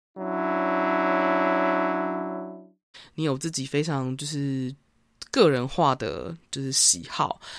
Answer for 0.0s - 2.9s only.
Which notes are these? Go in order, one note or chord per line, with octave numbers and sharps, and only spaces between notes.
F#3 C#4 D4 E4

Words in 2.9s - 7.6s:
你有自己非常就是。个人化的就是喜好，